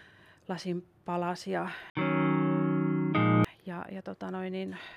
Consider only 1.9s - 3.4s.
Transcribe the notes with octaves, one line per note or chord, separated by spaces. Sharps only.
D#3 F#3 C#4
A#2 F3 G#3 D#4